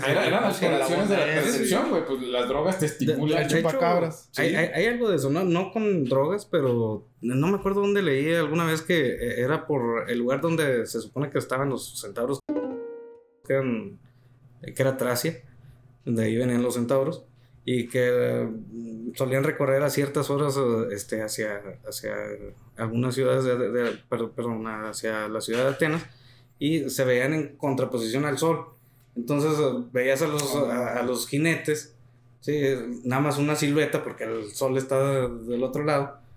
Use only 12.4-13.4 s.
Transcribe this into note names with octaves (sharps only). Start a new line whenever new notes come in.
D4
B4
C4
A#4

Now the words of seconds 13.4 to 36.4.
que eran eh, que era Tracia, donde ahí venían los centauros, y que eh, solían recorrer a ciertas horas eh, este, hacia, hacia algunas ciudades, de, de- de- per- perdón, hacia la ciudad de Atenas, y se veían en contraposición al sol. Entonces eh, veías a los, a, a los jinetes, sí, nada más una silueta porque el sol está de- del otro lado,